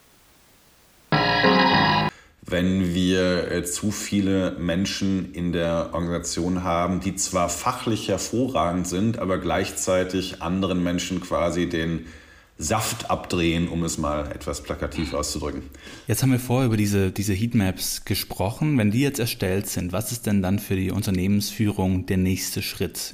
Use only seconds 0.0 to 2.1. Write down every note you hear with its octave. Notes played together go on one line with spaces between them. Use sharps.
A#1 G#5 A#5 B5
F#3 G#3 C4
G#1 C#2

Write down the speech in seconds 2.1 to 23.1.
wenn wir äh, zu viele Menschen in der Organisation haben, die zwar fachlich hervorragend sind, aber gleichzeitig anderen Menschen quasi den Saft abdrehen, um es mal etwas plakativ auszudrücken. Jetzt haben wir vorher über diese, diese Heatmaps gesprochen. Wenn die jetzt erstellt sind, was ist denn dann für die Unternehmensführung der nächste Schritt?